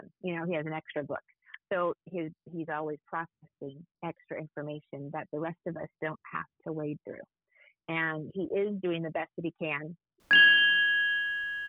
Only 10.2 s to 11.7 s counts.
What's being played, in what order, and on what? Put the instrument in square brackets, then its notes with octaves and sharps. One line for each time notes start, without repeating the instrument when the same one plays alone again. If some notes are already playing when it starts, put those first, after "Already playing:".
[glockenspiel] G#6 F7 G7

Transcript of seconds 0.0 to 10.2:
You know, he has an extra book. So his, he's always processing extra information that the rest of us don't have to wade through. And he is doing the best that he can,